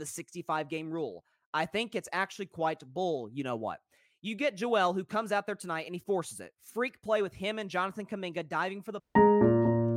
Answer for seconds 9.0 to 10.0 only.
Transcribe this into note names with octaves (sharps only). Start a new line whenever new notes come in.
G#3 A#5
A#2
A#2